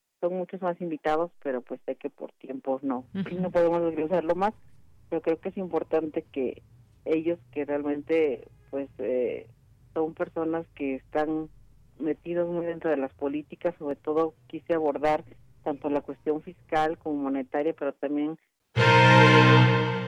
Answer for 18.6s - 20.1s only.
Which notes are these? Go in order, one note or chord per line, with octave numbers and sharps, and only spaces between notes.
B1 D#4 A#4 C5 A5